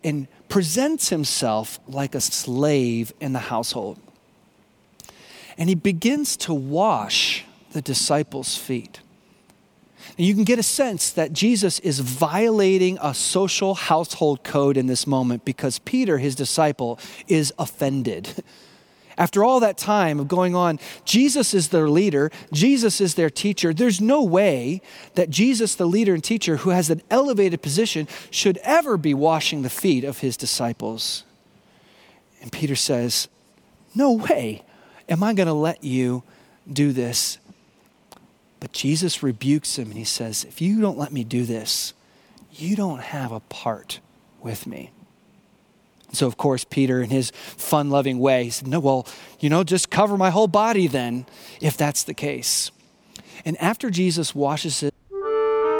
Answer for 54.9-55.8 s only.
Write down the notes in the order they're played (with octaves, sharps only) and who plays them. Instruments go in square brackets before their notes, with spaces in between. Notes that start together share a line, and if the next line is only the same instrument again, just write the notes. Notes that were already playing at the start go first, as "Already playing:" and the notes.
[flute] G4
[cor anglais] D4 [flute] A4
[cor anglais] D#4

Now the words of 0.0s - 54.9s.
and presents himself like a slave in the household. And he begins to wash the disciples' feet. And you can get a sense that Jesus is violating a social household code in this moment because Peter, his disciple, is offended. After all that time of going on, Jesus is their leader, Jesus is their teacher. There's no way that Jesus, the leader and teacher, who has an elevated position, should ever be washing the feet of his disciples. And Peter says, No way am I going to let you do this. But Jesus rebukes him and he says, If you don't let me do this, you don't have a part with me. So, of course, Peter, in his fun loving way, he said, No, well, you know, just cover my whole body then, if that's the case. And after Jesus washes